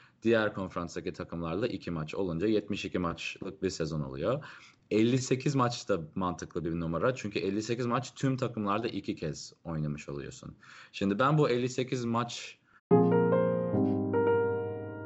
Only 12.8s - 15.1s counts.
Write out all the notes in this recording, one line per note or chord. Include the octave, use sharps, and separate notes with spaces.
A#2 F3 G#3 C4 G#4
A#4
C5
G#2 G3 C4
A#4
A#4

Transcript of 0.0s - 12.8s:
diğer konferanstaki takımlarla 2 maç olunca 72 maçlık bir sezon oluyor. 58 maç da mantıklı bir numara. Çünkü 58 maç tüm takımlarda iki kez oynamış oluyorsun. Şimdi ben bu 58 maç